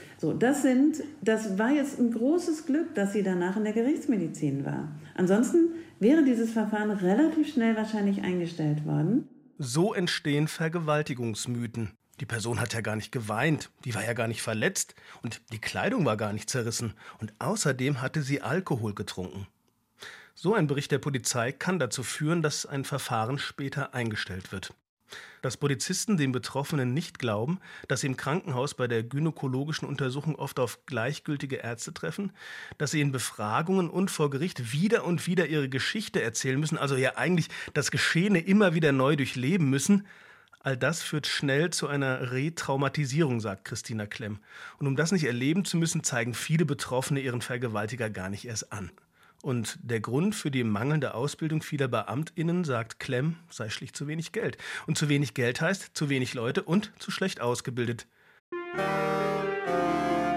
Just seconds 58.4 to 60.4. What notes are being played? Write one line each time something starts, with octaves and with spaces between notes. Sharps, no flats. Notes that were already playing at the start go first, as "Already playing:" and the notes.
F4
D#2 D#3 G3 F#4
B4
A#4
G#4
G4
D2 C3 F3 F#4
F4
E4
F4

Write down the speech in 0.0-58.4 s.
So, das sind, das war jetzt ein großes Glück, dass sie danach in der Gerichtsmedizin war. Ansonsten wäre dieses Verfahren relativ schnell wahrscheinlich eingestellt worden. So entstehen Vergewaltigungsmythen. Die Person hat ja gar nicht geweint, die war ja gar nicht verletzt und die Kleidung war gar nicht zerrissen und außerdem hatte sie Alkohol getrunken. So ein Bericht der Polizei kann dazu führen, dass ein Verfahren später eingestellt wird. Dass Polizisten den Betroffenen nicht glauben, dass sie im Krankenhaus bei der gynäkologischen Untersuchung oft auf gleichgültige Ärzte treffen, dass sie in Befragungen und vor Gericht wieder und wieder ihre Geschichte erzählen müssen, also ja eigentlich das Geschehene immer wieder neu durchleben müssen, all das führt schnell zu einer Retraumatisierung, sagt Christina Klemm. Und um das nicht erleben zu müssen, zeigen viele Betroffene ihren Vergewaltiger gar nicht erst an. Und der Grund für die mangelnde Ausbildung vieler BeamtInnen, sagt Klemm, sei schlicht zu wenig Geld. Und zu wenig Geld heißt zu wenig Leute und zu schlecht ausgebildet.